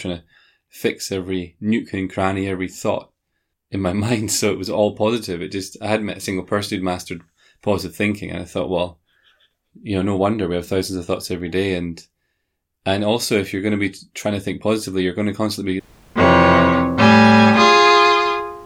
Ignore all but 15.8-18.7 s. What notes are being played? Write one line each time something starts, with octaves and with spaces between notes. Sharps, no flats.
F2 C3 E3 C#5
A2 G3 G#5
F4 G#4 D#6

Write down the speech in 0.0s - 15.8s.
trying to fix every nook and cranny, every thought in my mind. So it was all positive. It just, I hadn't met a single person who'd mastered positive thinking. And I thought, well, you know, no wonder we have thousands of thoughts every day. And, and also if you're going to be trying to think positively, you're going to constantly